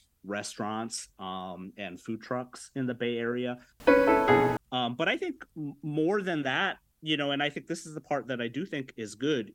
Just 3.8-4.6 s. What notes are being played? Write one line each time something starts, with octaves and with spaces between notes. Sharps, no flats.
C#4 B4
E4 A4
B2 G#4